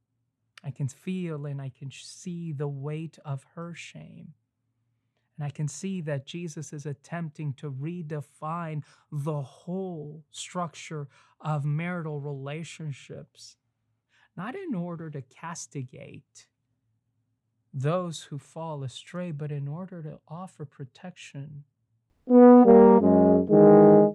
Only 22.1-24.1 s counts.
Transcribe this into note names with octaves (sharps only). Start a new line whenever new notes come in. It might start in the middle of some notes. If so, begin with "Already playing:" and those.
B3
G3 A#3
F#2 G#3
D#3 E3 G#3